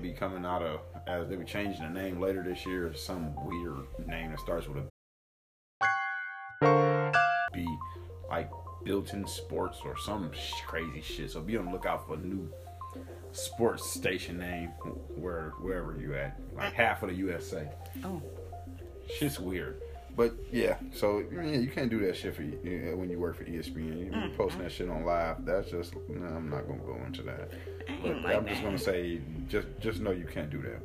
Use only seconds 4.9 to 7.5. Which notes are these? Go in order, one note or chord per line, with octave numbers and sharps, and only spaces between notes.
G5 C#6 F#6 G#6 C7
D3 A#4 C5 F5 C#6
F5 D6 F#6 G#6 E7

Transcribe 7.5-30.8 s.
B, like Built-in Sports or some sh- crazy shit. So be on the lookout for a new sports station name where wherever you at, like uh, half of the USA. Oh, Shit's weird. But yeah, so yeah, you can't do that shit for yeah, when you work for ESPN. You Mm-hmm. posting that shit on live. That's just no. I'm not gonna go into that. But like I'm just gonna say, just just know you can't do that